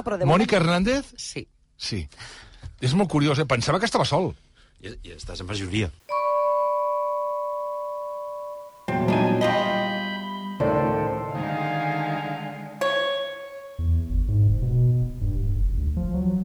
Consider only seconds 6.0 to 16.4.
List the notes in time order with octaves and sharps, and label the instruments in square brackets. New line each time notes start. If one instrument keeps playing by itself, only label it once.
[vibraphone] D5 B5 C#6
[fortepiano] E2 [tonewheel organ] A#2 F#3 [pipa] C4
[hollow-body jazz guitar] G3 G#5 [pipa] D4 D#4
[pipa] F4 G4 D#5 [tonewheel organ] B5 G6
[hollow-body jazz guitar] C#2 [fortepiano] A2 D5 [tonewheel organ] D#3 A4 C5
[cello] D3 G#3 [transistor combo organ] D#3 [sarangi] F5 [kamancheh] G#5
[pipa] C#5
[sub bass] E2
G1
G#2
E1
B2
D#1
G2
D1
F#1
D2
F3
F#3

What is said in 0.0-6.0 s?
no? Però de Mònica moment... Hernández? Sí. Sí. És molt curiós, eh? Pensava que estava sol. I, i estàs en majoria.